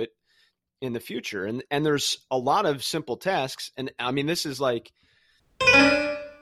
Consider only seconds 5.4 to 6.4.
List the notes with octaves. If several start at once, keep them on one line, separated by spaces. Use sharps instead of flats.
C5
B4
C#4
D4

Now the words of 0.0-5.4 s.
it in the future. And and there's a lot of simple tasks, and I mean this is like